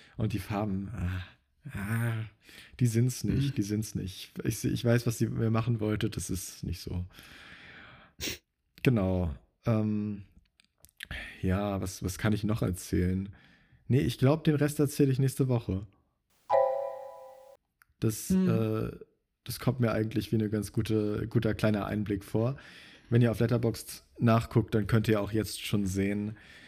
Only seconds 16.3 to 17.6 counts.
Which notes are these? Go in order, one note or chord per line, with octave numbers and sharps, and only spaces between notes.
C5 C#5 E5 G5 G#5 B5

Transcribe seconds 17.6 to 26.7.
Das, mhm. äh, das kommt mir eigentlich wie eine ganz gute, guter kleiner Einblick vor. Wenn ihr auf Letterboxd nachguckt, dann könnt ihr auch jetzt schon sehen,